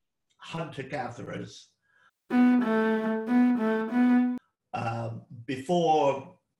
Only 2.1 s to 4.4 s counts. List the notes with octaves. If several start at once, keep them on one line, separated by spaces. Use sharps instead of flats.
B3
A3
B3
A3
B3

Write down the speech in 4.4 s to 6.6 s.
um, before